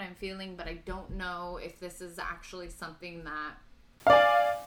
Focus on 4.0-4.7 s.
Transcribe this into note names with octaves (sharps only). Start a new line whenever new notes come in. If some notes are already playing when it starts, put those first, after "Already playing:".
D5 F5 G#5